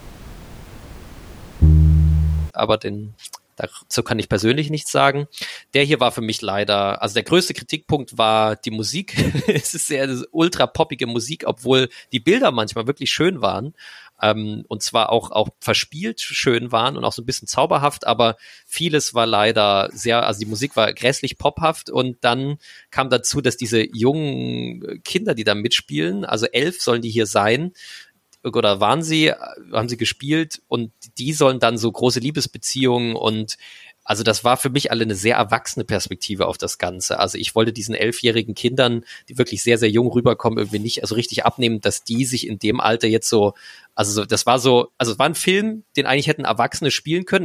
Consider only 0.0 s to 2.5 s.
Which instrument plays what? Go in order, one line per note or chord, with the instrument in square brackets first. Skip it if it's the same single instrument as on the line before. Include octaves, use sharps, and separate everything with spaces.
[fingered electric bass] D#2 D#3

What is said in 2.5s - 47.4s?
Aber den, dazu kann ich persönlich nichts sagen. Der hier war für mich leider, also der größte Kritikpunkt war die Musik. es ist sehr ultra poppige Musik, obwohl die Bilder manchmal wirklich schön waren ähm, und zwar auch, auch verspielt schön waren und auch so ein bisschen zauberhaft, aber vieles war leider sehr, also die Musik war grässlich pophaft und dann kam dazu, dass diese jungen Kinder, die da mitspielen, also elf sollen die hier sein, oder waren sie, haben sie gespielt und die sollen dann so große Liebesbeziehungen und also das war für mich alle eine sehr erwachsene Perspektive auf das Ganze. Also ich wollte diesen elfjährigen Kindern, die wirklich sehr, sehr jung rüberkommen, irgendwie nicht also richtig abnehmen, dass die sich in dem Alter jetzt so also das war so, also es war ein Film, den eigentlich hätten Erwachsene spielen können,